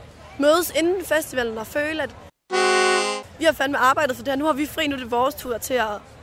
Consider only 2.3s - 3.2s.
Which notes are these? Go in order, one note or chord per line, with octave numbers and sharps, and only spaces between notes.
G#3 C4 F#4